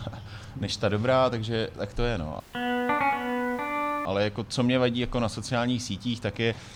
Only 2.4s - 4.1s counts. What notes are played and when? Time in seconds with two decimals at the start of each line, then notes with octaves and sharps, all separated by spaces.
2.55 B3
2.89 D4
3.01 C#4
3.12 B3
3.59 D4